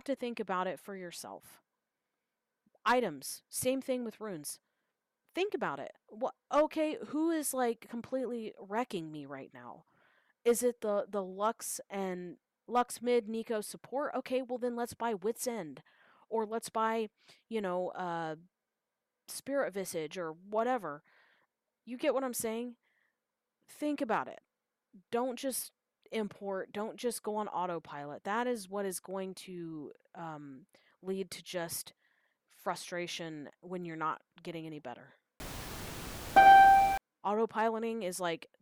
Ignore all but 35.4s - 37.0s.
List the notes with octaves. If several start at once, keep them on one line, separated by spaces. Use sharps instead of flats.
G5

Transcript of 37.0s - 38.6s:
Autopiloting is like